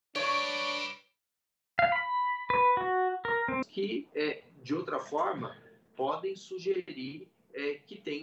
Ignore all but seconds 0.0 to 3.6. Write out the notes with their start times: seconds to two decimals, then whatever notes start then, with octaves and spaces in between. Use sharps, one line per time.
0.16 D4 G4 B4 C#5 D7
1.79 F5
1.92 B5
2.50 B4
2.77 F#4
3.25 A#4
3.48 C4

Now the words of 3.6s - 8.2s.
que, é, de outra forma, podem sugerir é, que tem